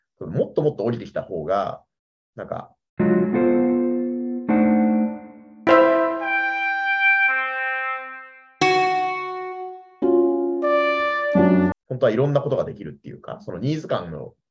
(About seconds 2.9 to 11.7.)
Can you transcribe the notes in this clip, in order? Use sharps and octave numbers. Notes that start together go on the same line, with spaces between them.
D3 F#3 G#3 F4 D#5
B3 F4 A4 C5
A3 D4 D#4 C5 F#5
E4 C5 E5
G5
C4
F#4
C#4 F4 F#4
D5
F#2 F#3 D4 F#4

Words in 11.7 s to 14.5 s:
本当はいろんなことができるっていうか、そのニーズ感の